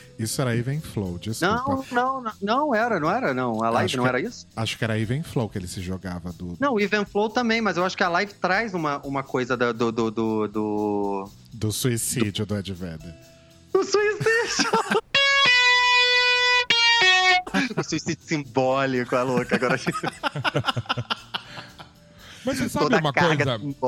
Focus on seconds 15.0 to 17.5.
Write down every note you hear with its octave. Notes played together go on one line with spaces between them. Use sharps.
C#5
B4
A#4
F#4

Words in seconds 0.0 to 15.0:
isso era Even Flow, desculpa. Não, não, não, não era, não era, não. A live Acho não que- era isso? Acho que era Even Flow que ele se jogava do. Não, o Even Flow também, mas eu acho que a live traz uma, uma coisa da- do, do, do, do, Do suicídio do Ed Vedder. do suicídio.